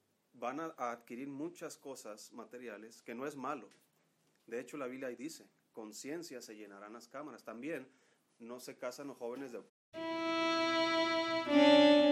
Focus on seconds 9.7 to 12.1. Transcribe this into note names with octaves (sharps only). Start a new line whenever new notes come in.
E4
C#4 D4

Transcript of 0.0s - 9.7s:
van a, adquirir muchas cosas materiales, que no es malo. De hecho, la Biblia ahí dice, con ciencia se llenarán las cámaras. También no se casan los jóvenes